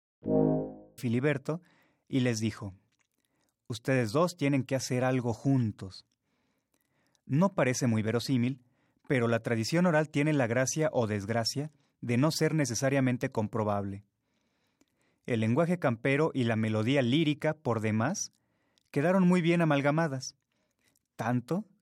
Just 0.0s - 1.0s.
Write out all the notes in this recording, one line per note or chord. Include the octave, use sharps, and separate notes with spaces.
G#1 G#2 D#3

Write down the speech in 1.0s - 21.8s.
Filiberto, y les dijo, Ustedes dos tienen que hacer algo juntos. No parece muy verosímil, pero la tradición oral tiene la gracia o desgracia de no ser necesariamente comprobable. El lenguaje campero y la melodía lírica, por demás, quedaron muy bien amalgamadas, tanto